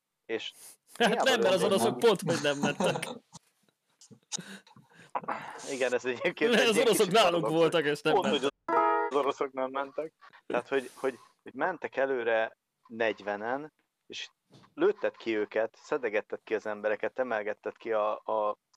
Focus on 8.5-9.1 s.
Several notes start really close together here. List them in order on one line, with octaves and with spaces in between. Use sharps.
E4 A#4 G#4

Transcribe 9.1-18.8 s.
az oroszok nem mentek. Tehát, hogy, hogy, hogy mentek előre 40-en, és lőtted ki őket, szedegetted ki az embereket, emelgetted ki a, a